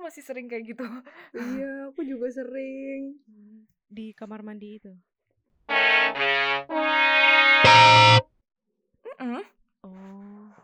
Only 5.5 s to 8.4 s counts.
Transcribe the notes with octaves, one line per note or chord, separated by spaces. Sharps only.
D#3 A3 C#4
C#3
C#4 D#4
C5 A#5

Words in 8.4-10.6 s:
Mm-mm. Oh.